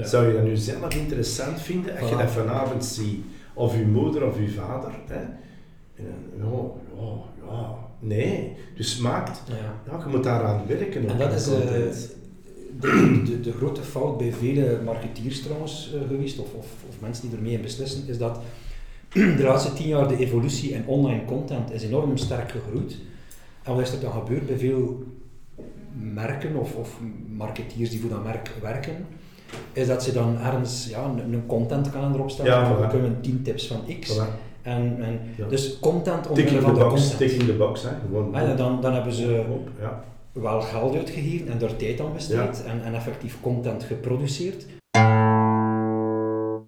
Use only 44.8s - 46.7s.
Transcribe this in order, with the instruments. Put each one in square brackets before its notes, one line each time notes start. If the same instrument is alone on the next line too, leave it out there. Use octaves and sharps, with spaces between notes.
[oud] A2 F5